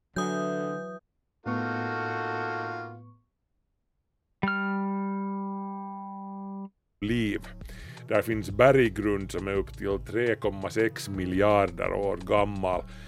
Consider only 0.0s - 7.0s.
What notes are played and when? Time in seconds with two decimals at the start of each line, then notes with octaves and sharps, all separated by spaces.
0.16 D3 E3 F#3 D#6 G6
1.46 A2 A#3 B3 D#4 F4 F#4 A4 C#6
4.43 G3 F6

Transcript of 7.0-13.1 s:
liv. Där finns berggrund som är upp till 3,6 miljarder år gammal